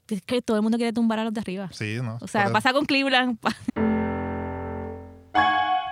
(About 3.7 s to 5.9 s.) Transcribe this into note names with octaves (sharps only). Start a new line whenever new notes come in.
F1 A3
F5 F#5 G#5 C#6 G#6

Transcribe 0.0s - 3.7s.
Es que todo el mundo quiere tumbar a los de arriba. Sí, ¿no? O sea, pasa con Cleveland.